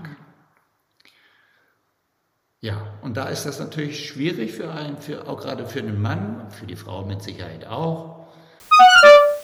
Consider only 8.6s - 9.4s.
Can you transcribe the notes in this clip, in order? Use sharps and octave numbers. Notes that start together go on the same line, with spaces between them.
D#6
F#5
F#6
F6
D5